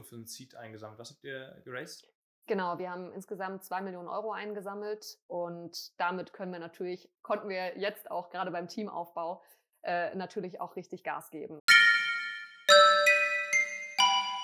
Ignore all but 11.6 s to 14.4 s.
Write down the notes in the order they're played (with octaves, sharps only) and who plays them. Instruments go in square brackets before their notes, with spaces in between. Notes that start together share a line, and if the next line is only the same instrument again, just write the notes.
[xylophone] F6 A6 A#6 C#7 D7 G7
D5 E6 G6
B6 D#7
C7
G5 B5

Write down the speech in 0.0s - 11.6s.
für den Seed eingesammelt. Was habt ihr geraced? Genau, wir haben insgesamt zwei Millionen Euro eingesammelt und damit können wir natürlich, konnten wir jetzt auch gerade beim Teamaufbau äh, natürlich auch richtig Gas geben.